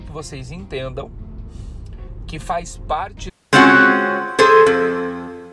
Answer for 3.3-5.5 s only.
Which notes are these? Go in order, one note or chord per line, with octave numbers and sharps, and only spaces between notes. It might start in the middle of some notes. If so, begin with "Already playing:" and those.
G#3 C4 C#4 F4 F#4 F#5
G#4 A4 C5
F2